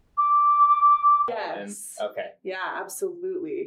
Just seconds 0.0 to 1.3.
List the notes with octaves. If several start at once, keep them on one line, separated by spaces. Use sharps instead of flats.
D6